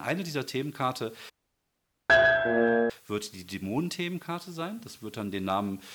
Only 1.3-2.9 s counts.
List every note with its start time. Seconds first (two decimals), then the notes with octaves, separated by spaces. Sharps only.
2.10 E5 G6 G#6
2.46 A#2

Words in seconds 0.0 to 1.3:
Eine dieser Themenkarte